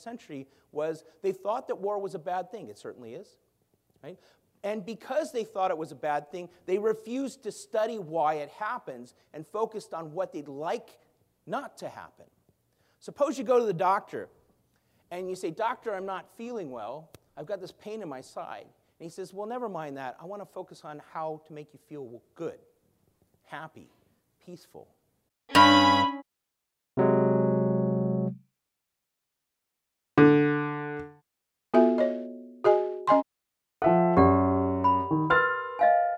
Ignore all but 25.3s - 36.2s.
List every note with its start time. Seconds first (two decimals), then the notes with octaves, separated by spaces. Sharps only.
25.55 G2 C#4 B5
26.97 C3 F#3 G#3
30.18 D3
31.74 B3 F4 F#4 A4 E5 G#5
31.98 C#5 D#5
32.64 F#4 G#4 D#5 G#5
33.07 C#4 D#5 G#5 C6
33.82 F3 A4 E5 F#5
34.17 F#2 G4 D5 F#5
34.84 B5
35.11 D#3
35.30 A#4 B4 C6 F6 A6
35.79 D#5 F5 G#5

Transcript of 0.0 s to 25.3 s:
century was they thought that war was a bad thing. It certainly is. Right? And because they thought it was a bad thing, they refused to study why it happens and focused on what they'd like not to happen. Suppose you go to the doctor and you say, Doctor, I'm not feeling well. I've got this pain in my side. And he says, Well, never mind that. I want to focus on how to make you feel good, happy, peaceful.